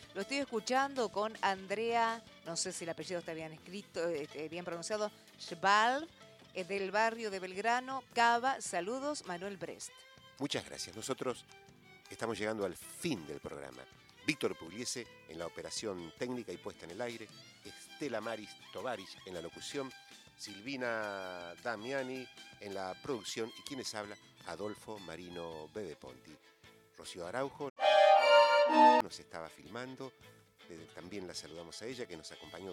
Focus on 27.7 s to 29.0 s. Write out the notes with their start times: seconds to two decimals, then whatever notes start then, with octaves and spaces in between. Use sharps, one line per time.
27.81 D5 D#5 F5 G5 G#5
28.18 C5 D5 A#5 F6 D7
28.68 B3 D#4 A5 A#5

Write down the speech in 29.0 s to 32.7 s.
nos estaba filmando, eh, también la saludamos a ella que nos acompañó